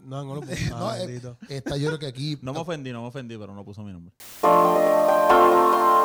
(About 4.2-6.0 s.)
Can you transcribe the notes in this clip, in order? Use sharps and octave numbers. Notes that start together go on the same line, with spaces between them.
F3 A3 D4 F4 D#5
G5
D#5
F5
G5
A3 C4 F4 G5
A#5
C6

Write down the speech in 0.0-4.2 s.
No, no lo puso. No, Ah, eh, está, yo creo que aquí. No me ofendí, no me ofendí, pero no puso mi nombre.